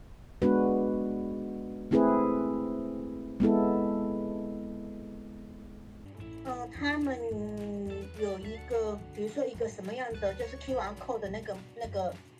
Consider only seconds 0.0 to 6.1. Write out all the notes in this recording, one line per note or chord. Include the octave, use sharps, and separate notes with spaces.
G#3 B3 D4 F#4 B4
A3 C4 E4 G#4 B4
G#3 B3 E4 A4